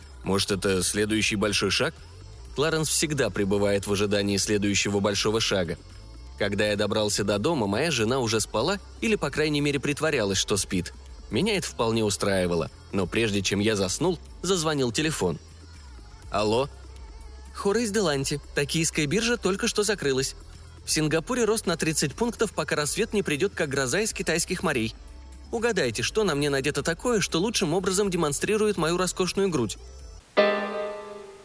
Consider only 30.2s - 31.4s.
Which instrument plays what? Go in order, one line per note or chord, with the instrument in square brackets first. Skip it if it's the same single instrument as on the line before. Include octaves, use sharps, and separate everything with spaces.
[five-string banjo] G#3 G4 A4 D#5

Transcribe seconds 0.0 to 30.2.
Может, это следующий большой шаг? Кларенс всегда пребывает в ожидании следующего большого шага. Когда я добрался до дома, моя жена уже спала или, по крайней мере, притворялась, что спит. Меня это вполне устраивало, но прежде чем я заснул, зазвонил телефон. «Алло?» «Хорейс Деланти. Токийская биржа только что закрылась. В Сингапуре рост на 30 пунктов, пока рассвет не придет, как гроза из китайских морей. Угадайте, что на мне надето такое, что лучшим образом демонстрирует мою роскошную грудь?»